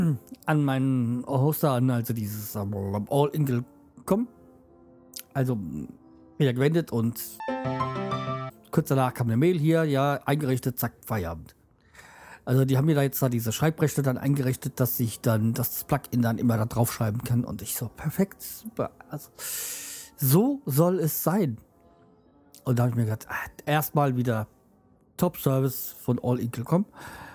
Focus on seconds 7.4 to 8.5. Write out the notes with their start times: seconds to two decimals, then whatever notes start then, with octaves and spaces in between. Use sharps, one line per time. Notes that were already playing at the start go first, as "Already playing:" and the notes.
Already playing: A5
7.48 C4
7.64 C3
7.80 C3 C6
7.95 G3
8.11 C3 D6
8.27 C3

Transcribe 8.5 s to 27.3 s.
kurz danach kam eine Mail hier, ja, eingerichtet, zack, Feierabend. Also die haben mir da jetzt da diese Schreibrechte dann eingerichtet, dass ich dann das Plugin dann immer da draufschreiben kann und ich so, perfekt, super. Also, so soll es sein. Und da habe ich mir gedacht, ah, erstmal wieder Top-Service von All Inkle.com.